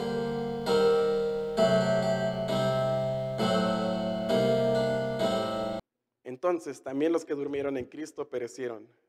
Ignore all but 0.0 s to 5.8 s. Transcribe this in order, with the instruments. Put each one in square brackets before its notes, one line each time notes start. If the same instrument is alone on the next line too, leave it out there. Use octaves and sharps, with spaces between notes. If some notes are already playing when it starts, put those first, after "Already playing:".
Already playing: [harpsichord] D3 G3 A#3 C5
D#3 G3 C4 A#4
C3 F#3 A3 G4
G4
G4
C3 G3 C4 D#4
A2 F#3 A3 C4
C3 G3 A#3 D#4
D4
A2 G3 C4 D#4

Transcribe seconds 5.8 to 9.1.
Entonces también los que durmieron en Cristo perecieron.